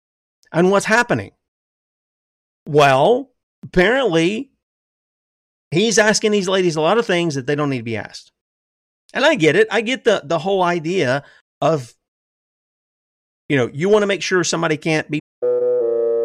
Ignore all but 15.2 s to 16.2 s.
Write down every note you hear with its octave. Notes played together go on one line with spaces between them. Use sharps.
B2
B2
A#2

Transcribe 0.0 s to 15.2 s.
And what's happening? Well, apparently, he's asking these ladies a lot of things that they don't need to be asked. And I get it. I get the, the whole idea of, you know, you want to make sure somebody can't be